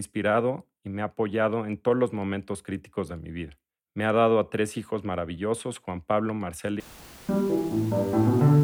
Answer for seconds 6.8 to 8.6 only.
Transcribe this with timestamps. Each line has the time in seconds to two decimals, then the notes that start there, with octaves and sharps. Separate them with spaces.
7.29 G3
7.49 E3
7.71 A2
7.92 G2
8.13 A2
8.27 B2
8.41 D3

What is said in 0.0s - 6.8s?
inspirado y me ha apoyado en todos los momentos críticos de mi vida. Me ha dado a tres hijos maravillosos, Juan Pablo, Marcela